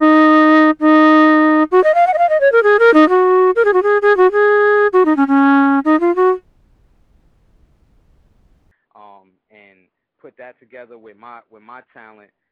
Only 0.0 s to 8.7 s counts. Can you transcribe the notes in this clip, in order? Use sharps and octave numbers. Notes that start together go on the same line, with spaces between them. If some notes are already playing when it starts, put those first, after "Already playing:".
Already playing: D#4
D#4
F#4
D#5
F5
F#5
D#5
F5
D#5
C#5
A#4
G#4
A#4
D#4
F#4
A#4
G#4
F#4
G#4
G#4
F#4
G#4
F#4
D#4
C#4
C#4
D#4
F4
F#4